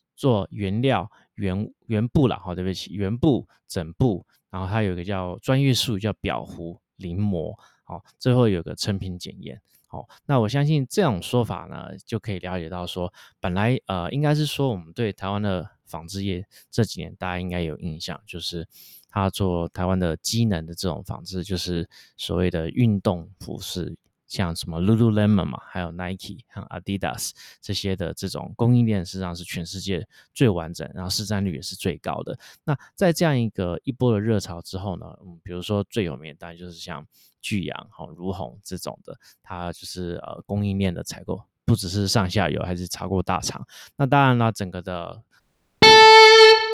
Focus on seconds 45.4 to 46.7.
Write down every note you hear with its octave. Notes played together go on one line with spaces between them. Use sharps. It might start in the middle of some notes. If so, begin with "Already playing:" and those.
A4